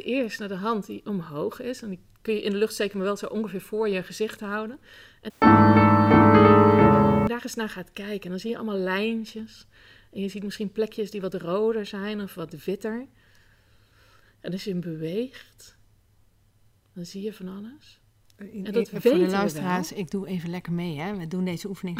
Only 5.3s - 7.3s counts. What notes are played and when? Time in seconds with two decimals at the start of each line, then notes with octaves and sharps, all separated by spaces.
5.42 G#2 E3 A3 D4 A4
5.77 A4
6.11 G#2 E3 A3 D4 A4
6.34 G#4
6.45 A4
6.79 E2 C#3 E3 G#3 A4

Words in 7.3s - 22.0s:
daar eens naar gaat kijken. En dan zie je allemaal lijntjes. En je ziet misschien plekjes die wat roder zijn of wat witter. En als je hem beweegt, dan zie je van alles. En dat voor weten de luisteraars, ik doe even lekker mee. Hè? We doen deze oefening